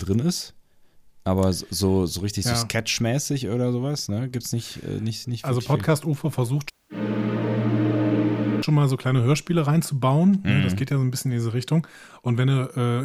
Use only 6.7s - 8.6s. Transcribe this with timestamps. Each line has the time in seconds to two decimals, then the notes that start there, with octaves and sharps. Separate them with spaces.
6.89 A#2 F3 G#3 A3 D4 D#4